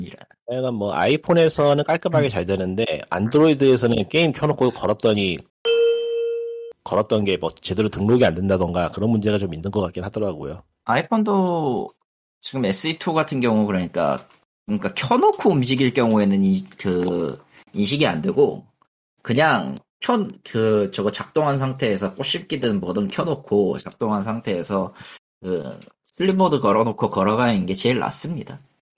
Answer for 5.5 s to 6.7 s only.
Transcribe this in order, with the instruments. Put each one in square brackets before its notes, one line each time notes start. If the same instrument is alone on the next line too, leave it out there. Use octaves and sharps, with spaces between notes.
[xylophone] A#4 E7